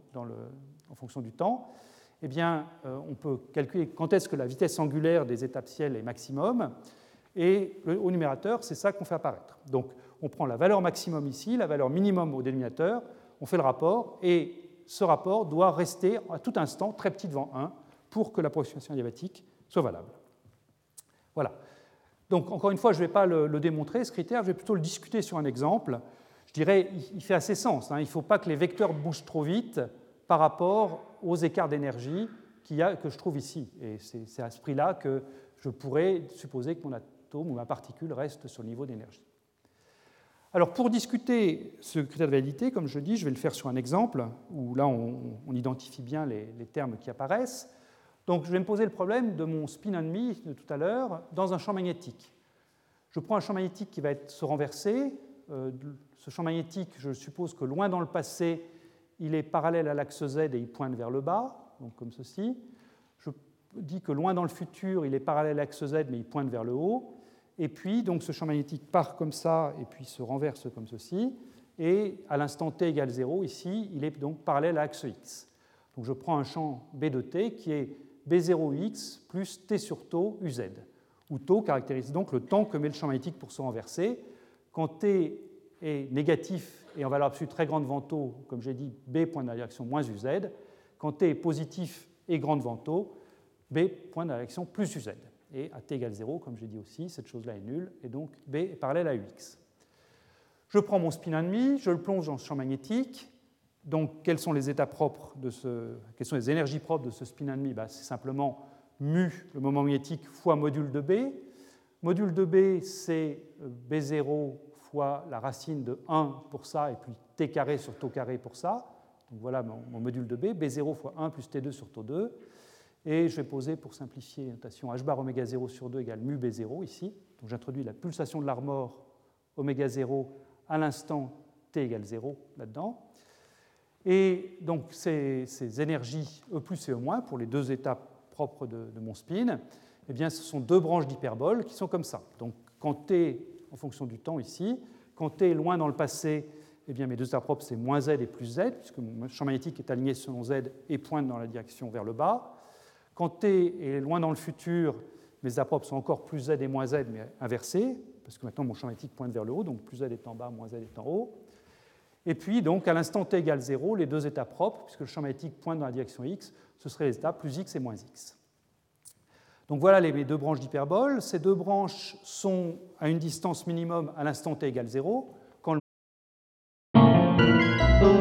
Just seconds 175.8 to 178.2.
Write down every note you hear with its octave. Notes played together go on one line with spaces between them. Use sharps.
A2 C#3 A3 A#3 C#4
F3
A#2 E3 B5 F6 F#6
C6 F#6 G#6
B1 E4 B6
G3 G#3 G4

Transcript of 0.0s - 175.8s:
en fonction du temps eh bien, euh, on peut calculer quand est-ce que la vitesse angulaire des étapes ciel est maximum. Et au numérateur, c'est ça qu'on fait apparaître. Donc, on prend la valeur maximum ici, la valeur minimum au dénominateur, on fait le rapport, et ce rapport doit rester à tout instant très petit devant 1 pour que l'approximation adiabatique soit valable. Voilà. Donc, encore une fois, je ne vais pas le, démontrer, ce critère, je vais plutôt le discuter sur un exemple. Je dirais, il fait assez sens. Hein. Il ne faut pas que les vecteurs bougent trop vite par rapport aux écarts d'énergie que je trouve ici. Et c'est à ce prix-là que je pourrais supposer que mon atome ou ma particule reste sur le niveau d'énergie. Alors pour discuter ce critère de validité, comme je dis, je vais le faire sur un exemple où là on, identifie bien les, termes qui apparaissent. Donc je vais me poser le problème de mon spin ennemi de tout à l'heure dans un champ magnétique. Je prends un champ magnétique qui va être, se renverser. Euh, ce champ magnétique, je suppose que loin dans le passé, il est parallèle à l'axe Z et il pointe vers le bas, donc comme ceci. Je dit que loin dans le futur, il est parallèle à l'axe Z, mais il pointe vers le haut. Et puis, donc, ce champ magnétique part comme ça et puis se renverse comme ceci. Et à l'instant t égale 0, ici, il est donc parallèle à l'axe x. Donc, je prends un champ B de t qui est B0x plus t sur tau uz, où tau caractérise donc le temps que met le champ magnétique pour se renverser. Quand t est négatif et en valeur absolue très grande devant comme j'ai dit, B pointe dans la direction moins uz. Quand t est positif et grand devant B pointe dans la direction plus uz. Et à t égale 0, comme j'ai dit aussi, cette chose-là est nulle, et donc B est parallèle à ux. Je prends mon spin ennemi, je le plonge dans ce champ magnétique. Donc, quels sont les états propres de ce, quelles sont les énergies propres de ce spin ennemi bah, C'est simplement mu, le moment magnétique, fois module de B. Module de B, c'est euh, B0 fois la racine de 1 pour ça, et puis T carré sur tau carré pour ça. Donc voilà mon, module de B, B0 fois 1 plus T2 sur tau 2. Et je vais poser, pour simplifier, notation h bar oméga 0 sur 2 égale mu B0 ici. Donc j'introduis la pulsation de l'armor oméga 0 à l'instant t égale 0 là-dedans. Et donc ces, énergies E plus et E- pour les deux états propres de, mon spin, eh bien, ce sont deux branches d'hyperbole qui sont comme ça. Donc quand t, en fonction du temps ici, quand t est loin dans le passé, eh bien, mes deux états propres, c'est moins z et plus z, puisque mon champ magnétique est aligné selon z et pointe dans la direction vers le bas. Quand t est loin dans le futur, mes apropes sont encore plus z et moins z, mais inversées, parce que maintenant mon champ magnétique pointe vers le haut, donc plus z est en bas, moins z est en haut. Et puis, donc, à l'instant t égale 0, les deux états propres, puisque le champ magnétique pointe dans la direction x, ce seraient les états plus x et moins x. Donc voilà les deux branches d'hyperbole. Ces deux branches sont à une distance minimum à l'instant t égale 0, quand le